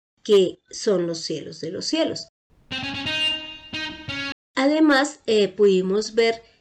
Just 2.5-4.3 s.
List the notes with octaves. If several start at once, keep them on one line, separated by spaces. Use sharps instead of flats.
C4
C#4
C#4
D#4
D#4
C#4